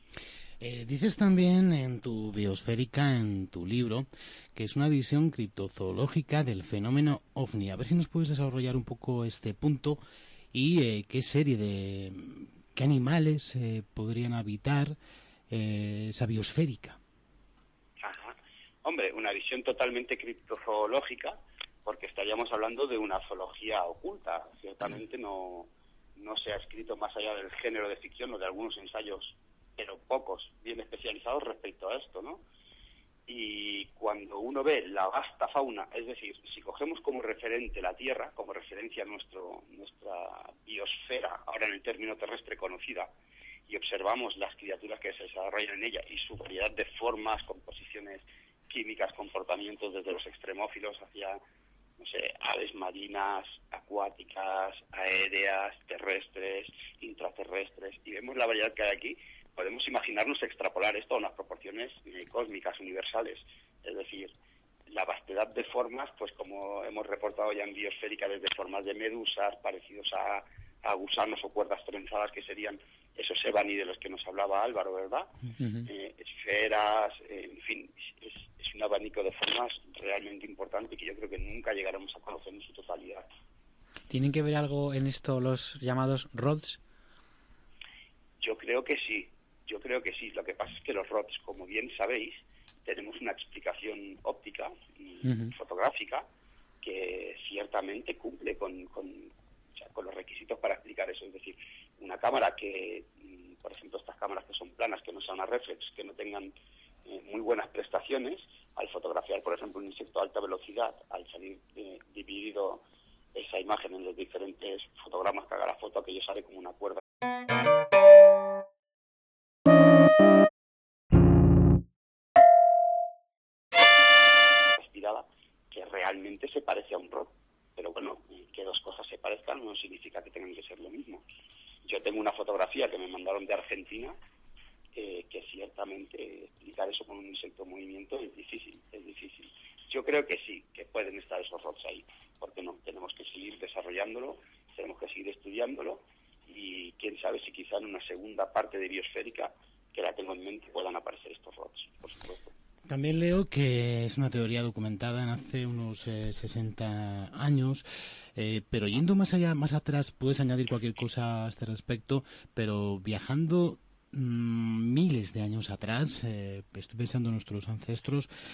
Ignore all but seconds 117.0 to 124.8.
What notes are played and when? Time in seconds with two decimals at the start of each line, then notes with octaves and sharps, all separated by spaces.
117.22 B3
117.49 B2 A#3 D#4 D#5
117.64 D#3 D5
117.92 G3 D5 G#5 A#5
119.66 E3 C#4 D4 D#5
120.19 G3 D4 E4
121.12 A#1 F2 C#3 F3
122.36 E5 F5
123.74 D5 F5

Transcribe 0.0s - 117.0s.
Eh, dices también en tu biosférica, en tu libro, que es una visión criptozoológica del fenómeno ovni. A ver si nos puedes desarrollar un poco este punto y eh, qué serie de qué animales eh, podrían habitar esa biosférica. Ajá. Hombre, una visión totalmente criptozoológica porque estaríamos hablando de una zoología oculta. Ciertamente no, no se ha escrito más allá del género de ficción o de algunos ensayos, pero pocos, bien especializados respecto a esto, ¿no? Y cuando uno ve la vasta fauna, es decir, si cogemos como referente la Tierra, como referencia nuestro, nuestra biosfera, ahora en el término terrestre conocida, y observamos las criaturas que se desarrollan en ella y su variedad de formas, composiciones químicas, comportamientos desde los extremófilos hacia no sé, aves marinas, acuáticas, aéreas, terrestres, intraterrestres, y vemos la variedad que hay aquí, podemos imaginarnos extrapolar esto a unas proporciones eh, cósmicas universales. Es decir, la vastedad de formas, pues como hemos reportado ya en biosférica, desde formas de medusas, parecidos a, gusanos o cuerdas trenzadas, que serían esos ebani de los que nos hablaba Álvaro, ¿verdad? Eh, esferas, eh, en fin, es, un abanico de formas realmente importante que yo creo que nunca llegaremos a conocer en su totalidad. ¿Tienen que ver algo en esto los llamados rods? Yo creo que sí, yo creo que sí. Lo que pasa es que los rods, como bien sabéis, tenemos una explicación óptica y fotográfica que ciertamente cumple con, con, con los requisitos para explicar eso. Es decir, una cámara que, por ejemplo, estas cámaras que son planas, que no sean una reflex, que no tengan eh, muy buenas prestaciones, al fotografiar, por ejemplo, un insecto a alta velocidad, al salir eh, dividido esa imagen en los diferentes fotogramas que haga la foto, aquello sale como una cuerda